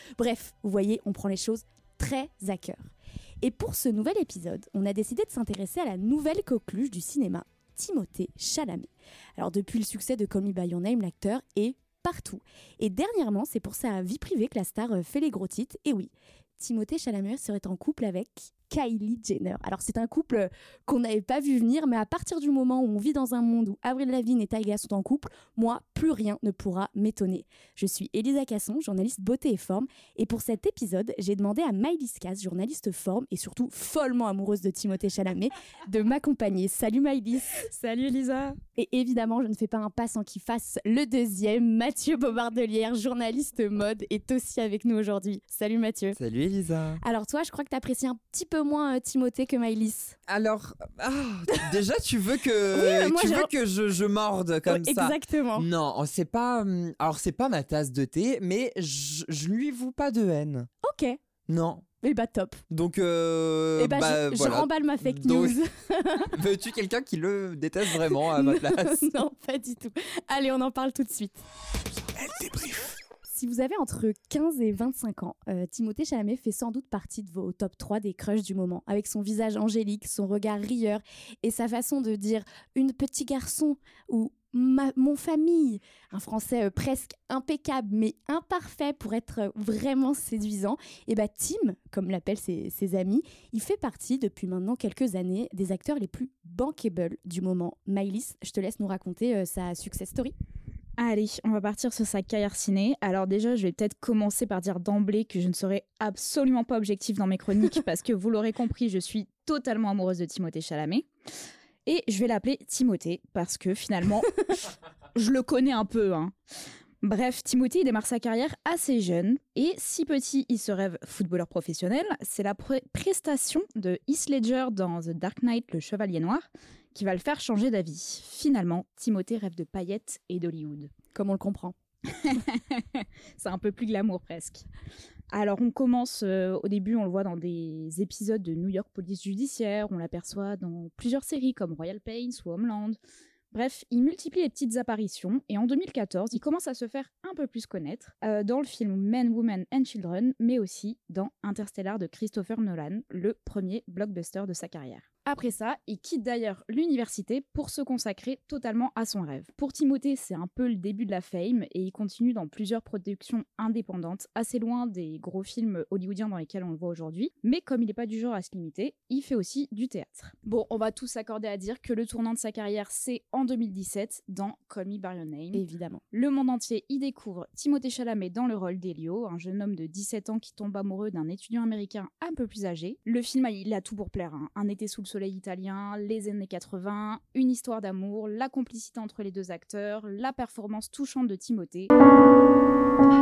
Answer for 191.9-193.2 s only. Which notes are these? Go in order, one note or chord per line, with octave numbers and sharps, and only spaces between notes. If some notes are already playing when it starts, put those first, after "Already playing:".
Already playing: B3 D4
C#4
B3
C#4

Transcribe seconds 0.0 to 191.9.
Bref, vous voyez, on prend les choses très à cœur. Et pour ce nouvel épisode, on a décidé de s'intéresser à la nouvelle coqueluche du cinéma, Timothée Chalamet. Alors depuis le succès de Call Me By Your Name, l'acteur est partout. Et dernièrement, c'est pour sa vie privée que la star euh, fait les gros titres. Et oui, Timothée Chalamet serait en couple avec Kylie Jenner. Alors c'est un couple qu'on n'avait pas vu venir, mais à partir du moment où on vit dans un monde où Avril Lavigne et Tyga sont en couple, moi, plus rien ne pourra m'étonner. Je suis Elisa Casson, journaliste beauté et forme, et pour cet épisode, j'ai demandé à Maïlis Cass, journaliste forme et surtout follement amoureuse de Timothée Chalamet, de m'accompagner. Salut Maïlis Salut Elisa Et évidemment, je ne fais pas un pas sans qu'il fasse le deuxième. Mathieu Bobardelière, journaliste mode, est aussi avec nous aujourd'hui. Salut Mathieu Salut Elisa Alors toi, je crois que tu apprécies un petit peu moins euh, Timothée que Maïlis. Alors, ah, déjà tu veux que, Oui, mais moi, tu veux que je, je morde comme ça Exactement. Non, c'est pas... hum, Alors c'est pas ma tasse de thé, mais je, lui voue pas de haine. Ok. Non. Et bah top. Donc, euh, et bah, bah, je, remballe ma fake news. Veux-tu quelqu'un qui le déteste vraiment à ma place? non, pas du tout. Allez, on en parle tout de suite. Elle débrief. Si vous avez entre 15 et 25 ans, euh, Timothée Chalamet fait sans doute partie de vos top 3 des crushs du moment, avec son visage angélique, son regard rieur et sa façon de dire une petit garçon ou ma, mon famille. Un français euh, presque impeccable mais imparfait pour être euh, vraiment séduisant. Et bah Tim, comme l'appellent ses, amis, il fait partie depuis maintenant quelques années des acteurs les plus bankable du moment. Maïlis, je te laisse nous raconter sa success story. Allez, on va partir sur sa carrière ciné. Alors déjà, je vais peut-être commencer par dire d'emblée que je ne serai absolument pas objective dans mes chroniques parce que vous l'aurez compris, je suis totalement amoureuse de Timothée Chalamet. Et je vais l'appeler Timothée parce que finalement, je le connais un peu. Hein. Bref, Timothée il démarre sa carrière assez jeune et si petit il se rêve footballeur professionnel, c'est la pré- prestation de Heath Ledger dans The Dark Knight, le Chevalier Noir, qui va le faire changer d'avis. Finalement, Timothée rêve de paillettes et d'Hollywood. Comme on le comprend. C'est un peu plus glamour presque. Alors on commence euh, au début, on le voit dans des épisodes de New York Police Judiciaire, on l'aperçoit dans plusieurs séries comme Royal Pains ou Homeland. Bref, il multiplie les petites apparitions et en 2014, il commence à se faire un peu plus connaître euh, dans le film Men, Women and Children, mais aussi dans Interstellar de Christopher Nolan, le premier blockbuster de sa carrière. Après ça, il quitte d'ailleurs l'université pour se consacrer totalement à son rêve. Pour Timothée, c'est un peu le début de la fame et il continue dans plusieurs productions indépendantes, assez loin des gros films hollywoodiens dans lesquels on le voit aujourd'hui. Mais comme il n'est pas du genre à se limiter, il fait aussi du théâtre. Bon, on va tous s'accorder à dire que le tournant de sa carrière, c'est en 2017 dans Call Me By Your Name. Évidemment. Le monde entier y découvre Timothée Chalamet dans le rôle d'Elio, un jeune homme de 17 ans qui tombe amoureux d'un étudiant américain un peu plus âgé. Le film, il a tout pour plaire. hein. Un été sous le soleil italien, les années 80, une histoire d'amour, la complicité entre les deux acteurs, la performance touchante de Timothée.